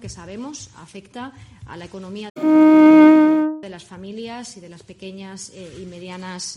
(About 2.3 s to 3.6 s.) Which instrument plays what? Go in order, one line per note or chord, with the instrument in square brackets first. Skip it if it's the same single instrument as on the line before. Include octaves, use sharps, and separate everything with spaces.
[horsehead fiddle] D#4